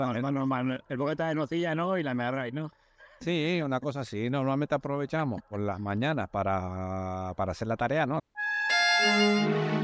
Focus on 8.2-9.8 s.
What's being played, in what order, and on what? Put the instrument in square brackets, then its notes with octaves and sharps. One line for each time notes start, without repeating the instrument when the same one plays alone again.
[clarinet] G#5 [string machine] A5
[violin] F5
[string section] G#3
[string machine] D#3 A3 F#4